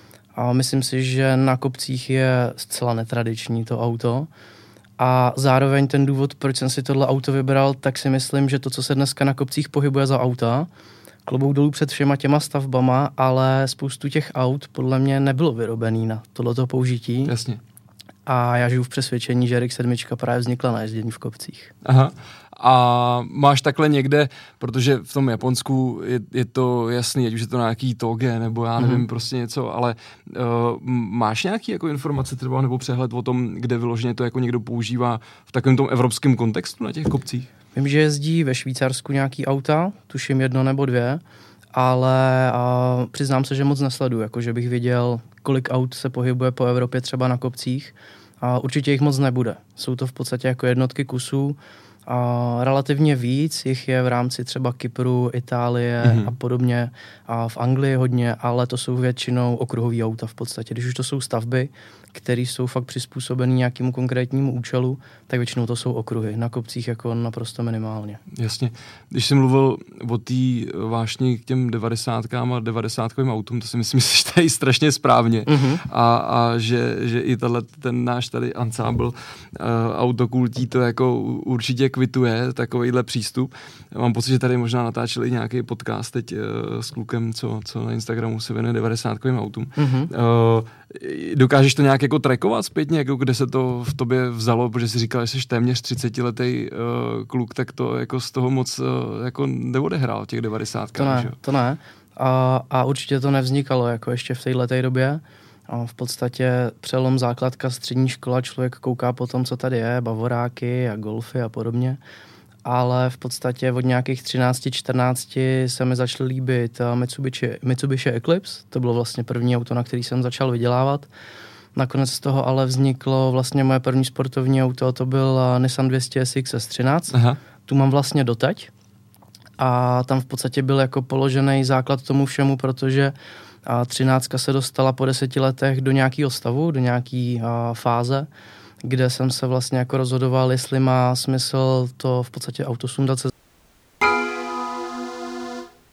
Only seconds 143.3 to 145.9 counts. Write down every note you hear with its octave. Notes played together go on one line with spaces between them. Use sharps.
B3 F4 G#4 B5 D#6 F6 C7 D7